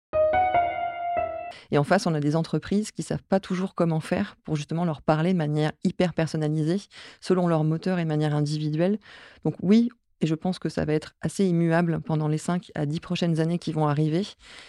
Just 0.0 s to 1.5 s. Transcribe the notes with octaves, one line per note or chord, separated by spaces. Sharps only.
D#5
F#5
F5
E5